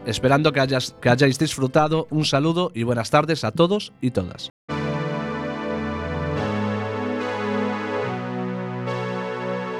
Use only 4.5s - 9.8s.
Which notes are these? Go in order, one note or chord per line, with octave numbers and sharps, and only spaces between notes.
E2 D3 A3 B4 D5
G#2 G#3 B3 A4 C#5
G#4 B4
B2 F#3 B3
A4 C#5